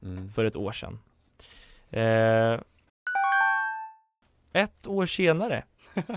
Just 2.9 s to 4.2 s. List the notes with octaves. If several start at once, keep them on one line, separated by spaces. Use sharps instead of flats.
F#6
G5
C#6
G6
A5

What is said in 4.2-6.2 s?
ett år senare,